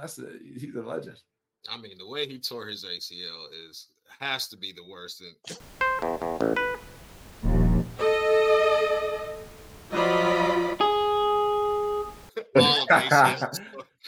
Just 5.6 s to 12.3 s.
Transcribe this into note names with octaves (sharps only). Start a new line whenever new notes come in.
C5
E2
E2
A1
B4
D#1 A#1 D#2
A4 D#5
F3 F#3 F4 D5 D#5 B5
G#4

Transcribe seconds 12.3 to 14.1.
all of ACL